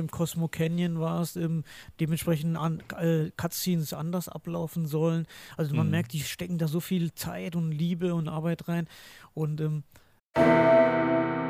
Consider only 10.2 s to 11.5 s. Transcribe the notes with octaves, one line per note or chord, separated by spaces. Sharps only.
E2 C3 E3 A#3 E5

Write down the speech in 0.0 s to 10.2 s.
im Cosmo Canyon warst, ähm, dementsprechend an, äh, Cutscenes anders ablaufen sollen. Also man mhm. merkt, die stecken da so viel Zeit und Liebe und Arbeit rein und ähm,